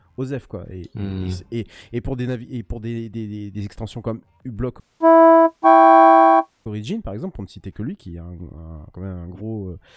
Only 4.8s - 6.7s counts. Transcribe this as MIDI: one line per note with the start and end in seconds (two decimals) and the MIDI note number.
5.03 5.46 64
5.64 6.39 64
5.64 6.39 79
5.64 6.39 85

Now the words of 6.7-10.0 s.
Origin par exemple, pour ne citer que lui qui est un, un- quand même un gros euh,